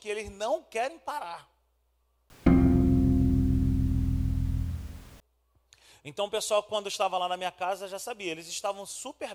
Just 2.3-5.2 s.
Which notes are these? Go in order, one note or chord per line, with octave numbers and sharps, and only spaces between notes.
E1 C2 F3 C4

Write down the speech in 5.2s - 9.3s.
Então o pessoal, quando estava lá na minha casa, já sabia, eles estavam super